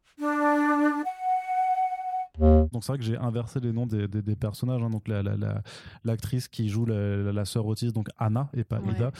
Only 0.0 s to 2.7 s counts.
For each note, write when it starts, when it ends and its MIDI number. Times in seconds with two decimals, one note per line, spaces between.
0.18 1.01 62
1.06 2.22 78
2.37 2.61 39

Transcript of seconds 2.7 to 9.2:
Donc c'est vrai que j'ai inversé les noms des, des, des personnages. hein. Donc la la- la- l'actrice qui joue la, la, la sœur autiste, donc Anna et pas Ouais, Ida.